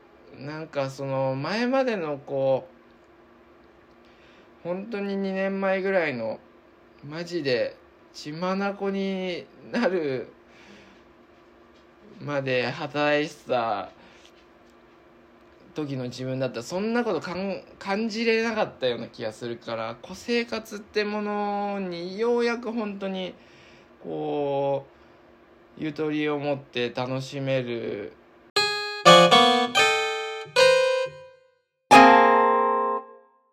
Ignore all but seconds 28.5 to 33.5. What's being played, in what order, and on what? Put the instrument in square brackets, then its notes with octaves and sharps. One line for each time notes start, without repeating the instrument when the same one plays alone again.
[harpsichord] G#4
F3 D5 D#5 F#5 G#5 C#6
A#3 B3 C#6
A4 D#5 G5
B4 C5 A#5
[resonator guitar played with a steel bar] A#3 C4 G#4 D5 G#5 A5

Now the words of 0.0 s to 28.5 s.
なんかその前までのこう 本当に2年前ぐらいの マジで血眼になるまで働いてた時の自分だった。らそんなこと感じれなかったような気がするから個生活ってものにようやく本当にこうゆとりを持って楽しめる